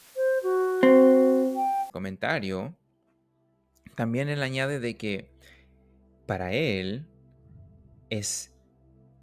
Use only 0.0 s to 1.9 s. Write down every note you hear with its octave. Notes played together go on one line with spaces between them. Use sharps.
C5
F#4
C4
G5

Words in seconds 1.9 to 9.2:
comentario, también él añade de que para él, es,